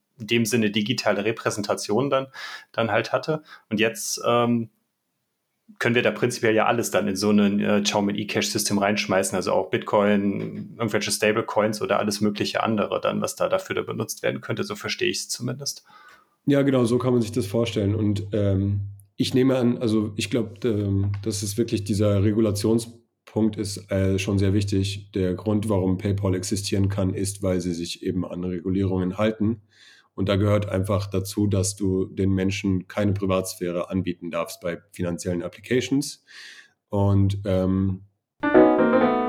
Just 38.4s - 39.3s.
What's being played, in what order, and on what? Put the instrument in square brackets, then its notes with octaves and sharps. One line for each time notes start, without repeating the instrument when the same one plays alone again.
[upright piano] D4
[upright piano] B3 C#4 [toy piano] D#4 F#4 B4 D#5
[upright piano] A#3 C4
C4
A3 B3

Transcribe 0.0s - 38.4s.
in dem Sinne digitale Repräsentation dann, dann halt hatte. Und jetzt ähm, können wir da prinzipiell ja alles dann in so ein äh, Xiaomi eCash-System reinschmeißen, also auch Bitcoin, irgendwelche Stablecoins oder alles mögliche andere dann, was da dafür da benutzt werden könnte. So verstehe ich es zumindest. Ja, genau, so kann man sich das vorstellen. Und ähm, ich nehme an, also ich glaube, ähm, dass es wirklich dieser Regulationspunkt ist äh, schon sehr wichtig. Der Grund, warum PayPal existieren kann, ist, weil sie sich eben an Regulierungen halten. Und da gehört einfach dazu, dass du den Menschen keine Privatsphäre anbieten darfst bei finanziellen Applications. Und ähm,